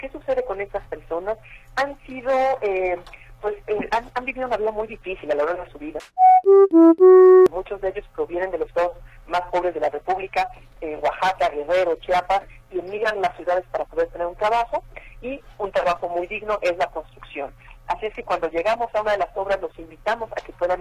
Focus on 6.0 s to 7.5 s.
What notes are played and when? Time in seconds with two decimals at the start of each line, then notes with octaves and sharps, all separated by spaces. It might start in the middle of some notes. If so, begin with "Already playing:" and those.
6.19 F#5
6.45 G4
6.72 E4
7.00 F#4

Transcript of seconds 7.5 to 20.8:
Muchos de ellos provienen de los estados más pobres de la República, Oaxaca, Guerrero, Chiapas, y emigran a las ciudades para poder tener un trabajo y un trabajo muy digno es la construcción. Así es que cuando llegamos a una de las obras los invitamos a que puedan